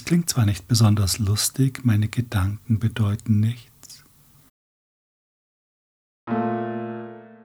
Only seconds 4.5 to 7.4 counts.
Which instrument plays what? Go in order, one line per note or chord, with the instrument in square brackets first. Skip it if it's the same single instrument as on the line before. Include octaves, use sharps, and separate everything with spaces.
[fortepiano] A#2 A3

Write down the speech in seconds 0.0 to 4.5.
klingt zwar nicht besonders lustig, meine Gedanken bedeuten nichts,